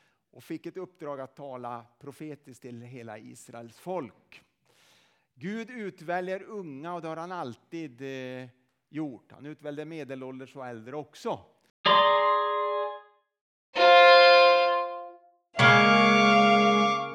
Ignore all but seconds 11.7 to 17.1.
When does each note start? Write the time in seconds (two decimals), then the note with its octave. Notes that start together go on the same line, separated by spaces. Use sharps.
11.86 G#4 D5 A#5 C6
13.76 F4 C5
15.59 C#3 G#3 A#3 F5 C#6 D6